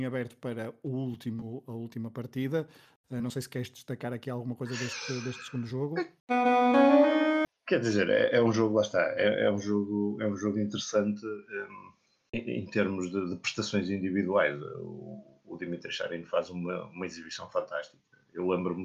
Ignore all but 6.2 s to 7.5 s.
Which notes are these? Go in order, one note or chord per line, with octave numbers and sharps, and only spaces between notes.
B3
B3
C#4
D4
D#4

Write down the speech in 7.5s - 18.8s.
Quer dizer, é, é um jogo, lá está, é, é, um, jogo, é um jogo interessante um, em, em, termos de, de, prestações individuais. O, o Dimitri Sharin faz uma, uma exibição fantástica eu lembro-me